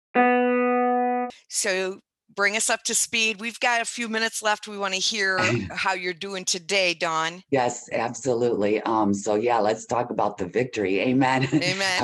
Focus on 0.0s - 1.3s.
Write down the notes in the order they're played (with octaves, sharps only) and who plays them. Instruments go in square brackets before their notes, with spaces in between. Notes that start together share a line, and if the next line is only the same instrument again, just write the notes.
[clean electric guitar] B3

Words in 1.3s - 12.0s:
so bring us up to speed. We've got a few minutes left. We want to hear how you're doing today, Dawn. Yes, absolutely. Um, so yeah, let's talk about the victory. Amen. Amen.